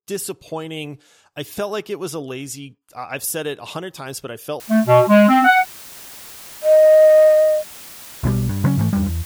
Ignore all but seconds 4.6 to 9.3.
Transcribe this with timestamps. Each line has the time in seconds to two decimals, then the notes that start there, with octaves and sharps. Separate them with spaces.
4.70 A3
4.86 B2
5.08 G#3
5.29 C4
5.45 F#5
6.63 D#5
8.23 B1 B2 D#3 G3
8.49 G2
8.64 C#3 F#3 G#3 C#4
8.77 G#2 E3 A3
8.93 E2 G2 G3
9.06 E2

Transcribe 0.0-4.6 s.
disappointing. I felt like it was a lazy. I've said it a hundred times, but I felt